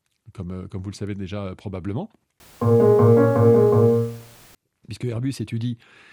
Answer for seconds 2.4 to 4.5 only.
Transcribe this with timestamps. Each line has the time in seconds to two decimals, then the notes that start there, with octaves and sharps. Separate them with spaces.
2.61 A#2
2.80 G#3
2.99 A#2
3.17 C#4
3.36 A#2
3.54 G#3
3.72 A#2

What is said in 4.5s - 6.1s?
puisque Airbus étudie